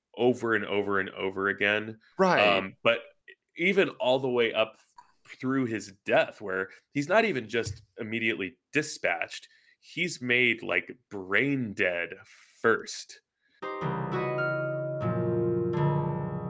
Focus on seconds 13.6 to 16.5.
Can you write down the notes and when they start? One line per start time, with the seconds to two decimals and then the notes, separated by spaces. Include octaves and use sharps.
13.62 D#4 G4 C5
13.81 C2 C#3 E3
14.12 E4 F#4 C#5 D#5
14.38 F6
15.00 F#2 A#2 F3
15.73 C#2 D3